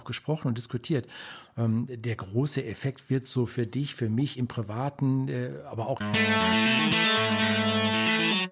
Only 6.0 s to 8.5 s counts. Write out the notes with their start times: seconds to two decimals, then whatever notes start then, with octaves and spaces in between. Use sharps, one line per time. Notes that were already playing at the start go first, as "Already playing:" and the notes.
Already playing: G#2
6.15 A3
6.40 F#2
6.52 A2
6.66 B2
6.79 D#3
6.91 E3 A3
7.04 G#3
7.17 A2
7.29 G#2
7.42 G#2
7.93 A2
8.06 E3
8.19 E3
8.31 F#3